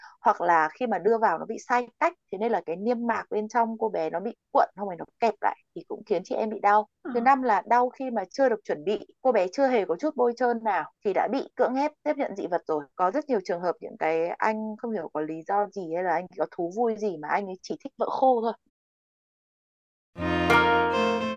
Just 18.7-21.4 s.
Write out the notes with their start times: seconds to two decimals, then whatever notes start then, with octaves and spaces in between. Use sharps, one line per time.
20.17 F2 D#4 F4
20.50 A#3 A#4
20.92 A3 C5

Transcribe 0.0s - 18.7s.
Hoặc là khi mà đưa vào nó bị sai cách thế nên là cái niêm mạc bên trong cô bé nó bị cuộn không phải nó kẹp lại thì cũng khiến chị em bị đau. Thứ ờ. năm là đau khi mà chưa được chuẩn bị cô bé chưa hề có chút bôi trơn nào thì đã bị cưỡng ép tiếp nhận dị vật rồi. Có rất nhiều trường hợp những cái anh không hiểu có lý do gì hay là anh có thú vui gì mà anh ấy chỉ thích vợ khô thôi.